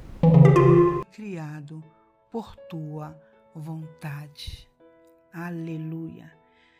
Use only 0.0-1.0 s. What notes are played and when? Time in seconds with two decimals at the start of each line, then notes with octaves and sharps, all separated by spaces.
0.23 E3
0.34 C#3
0.45 G4
0.56 F4